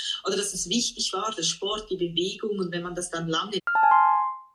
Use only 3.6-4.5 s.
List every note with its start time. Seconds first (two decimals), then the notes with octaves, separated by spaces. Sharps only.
3.67 F6
3.75 A5
3.83 G#5
3.91 C6